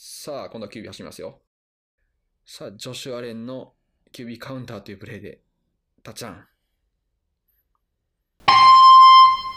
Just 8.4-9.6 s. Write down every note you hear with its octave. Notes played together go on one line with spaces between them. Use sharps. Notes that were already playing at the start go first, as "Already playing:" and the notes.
C6